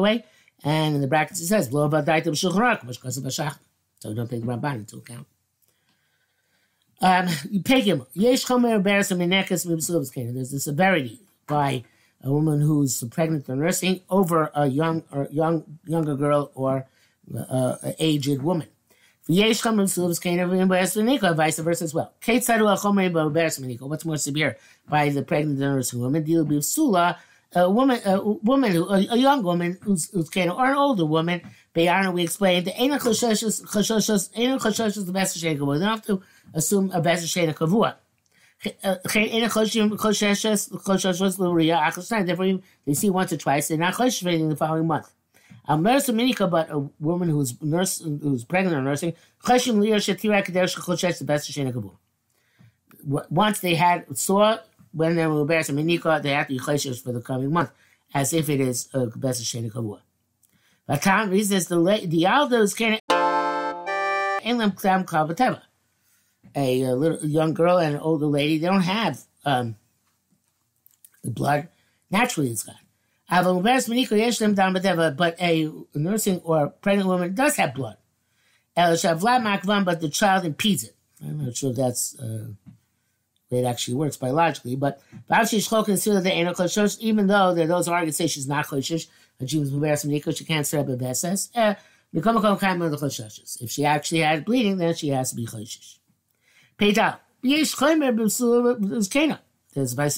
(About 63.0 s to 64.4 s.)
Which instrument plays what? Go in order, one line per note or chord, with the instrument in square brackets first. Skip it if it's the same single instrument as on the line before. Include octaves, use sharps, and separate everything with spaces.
[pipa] F3 [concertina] D4 A4 C5
[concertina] G4 D5 G5